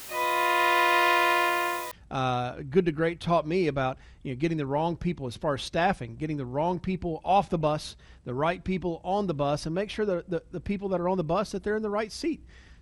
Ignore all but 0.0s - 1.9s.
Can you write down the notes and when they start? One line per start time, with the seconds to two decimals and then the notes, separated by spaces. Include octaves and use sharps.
0.11 F4 B4 D#5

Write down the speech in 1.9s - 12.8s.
Uh, Good to Great taught me about you know getting the wrong people as far as staffing, getting the wrong people off the bus, the right people on the bus, and make sure that the, the people that are on the bus that they're in the right seat.